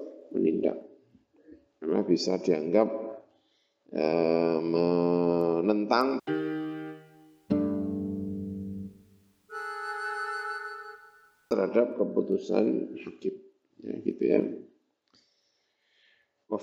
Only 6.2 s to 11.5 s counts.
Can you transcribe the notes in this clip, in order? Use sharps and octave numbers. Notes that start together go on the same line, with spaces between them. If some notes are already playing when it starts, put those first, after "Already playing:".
D#3 G4
F1 G2 A3 D4
G#4 A4 E6 F#6